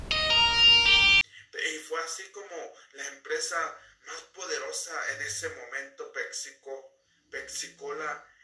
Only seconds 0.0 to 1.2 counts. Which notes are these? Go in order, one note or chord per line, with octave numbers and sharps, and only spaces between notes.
D#5
A#4
G4